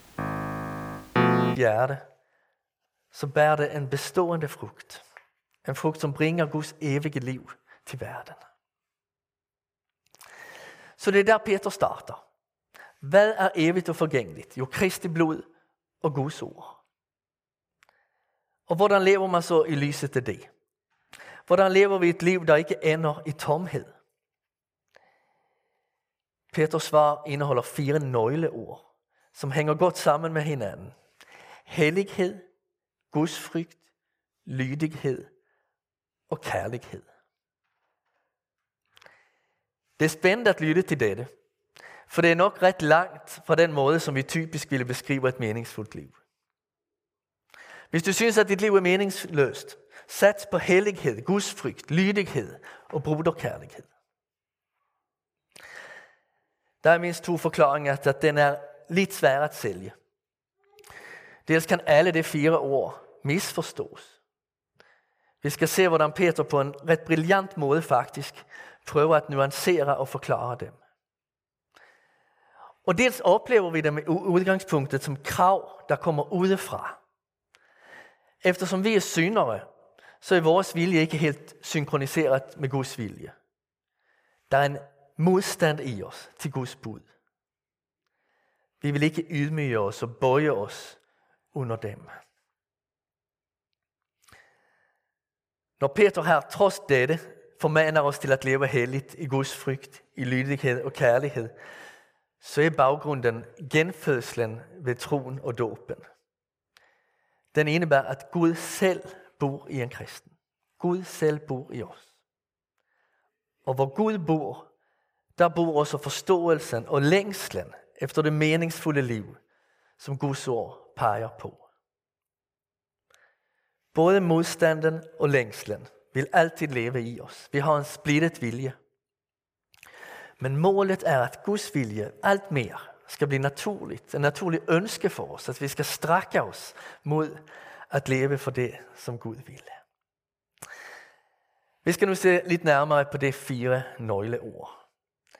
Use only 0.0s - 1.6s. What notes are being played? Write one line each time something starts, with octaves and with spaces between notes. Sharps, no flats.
G#1
B2 F3 A3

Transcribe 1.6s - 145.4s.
hjerte, så bærer det en bestående frugt. En frugt, som bringer Guds evige liv til verden. Så det er der Peter starter. Hvad er evigt og forgængeligt? Jo, Kristi blod og Guds ord. Og hvordan lever man så i lyset af det? Hvordan lever vi et liv, der ikke ender i tomhed? Peters svar indeholder fire nøgleord, som hænger godt sammen med hinanden. Hellighed, gudsfrygt, lydighed og kærlighed. Det er spændende at lytte til dette, for det er nok ret langt fra den måde, som vi typisk ville beskrive et meningsfuldt liv. Hvis du synes, at dit liv er meningsløst, sats på hellighed, gudsfrygt, lydighed og bruderkærlighed. Der er mindst to forklaringer til, at den er lidt svær at sælge. Dels kan alle de fire ord misforstås. Vi skal se, hvordan Peter på en ret brilliant måde faktisk prøver at nuancere og forklare dem. Og dels oplever vi det med udgangspunktet som krav, der kommer udefra. Eftersom vi er syndere, så er vores vilje ikke helt synkroniseret med Guds vilje. Der er en modstand i os til Guds bud. Vi vil ikke ydmyge os og bøje os under dem. Når Peter her trods dette formaner os til at leve helligt i Guds frygt, i lydighed og kærlighed, så er baggrunden genfødslen ved troen og dåben. Den indebærer, at Gud selv bor i en kristen. Gud selv bor i os. Og hvor Gud bor, der bor også forståelsen og længslen efter det meningsfulde liv, som Guds ord peger på. Både modstanden og længslen vil altid leve i os. Vi har en splittet vilje. Men målet er, at Guds vilje alt mere skal blive naturligt. En naturlig ønske for os, at vi skal strække os mod at leve for det, som Gud vil. Vi skal nu se lidt nærmere på de fire nøgleord.